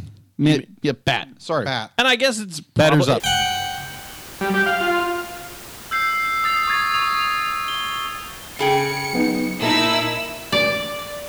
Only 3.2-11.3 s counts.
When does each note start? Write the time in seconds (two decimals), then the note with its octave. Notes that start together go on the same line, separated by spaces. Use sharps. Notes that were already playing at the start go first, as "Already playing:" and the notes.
3.24 F#5 G5
4.41 G3
4.54 G4
4.66 F5
4.81 F4
5.91 E6 G6 C7
6.44 D#6 A6 C7
6.68 C#6 D#6 G#6 A6
6.94 C#6 D#6 F7
7.68 G7
8.59 C#3 G#4 G5 C#7
9.13 F#3 B3 D#4
9.62 A#2 D#4 E4 A#4 A5 E6
10.52 D5